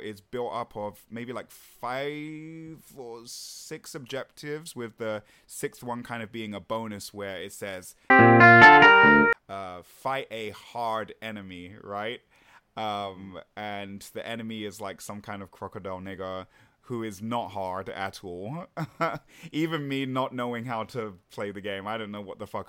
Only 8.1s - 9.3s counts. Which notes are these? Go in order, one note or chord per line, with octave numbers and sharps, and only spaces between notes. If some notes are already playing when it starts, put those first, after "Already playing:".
Already playing: C4 G4
A#2
F4
D3 A4
G3 A#4
D2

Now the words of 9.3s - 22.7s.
uh, fight a hard enemy, right? Um, and the enemy is like some kind of crocodile nigger who is not hard at all. Even me not knowing how to play the game, I don't know what the fuck